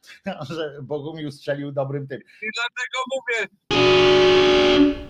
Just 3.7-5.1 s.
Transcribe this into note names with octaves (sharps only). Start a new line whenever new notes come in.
D4 F#4 G#4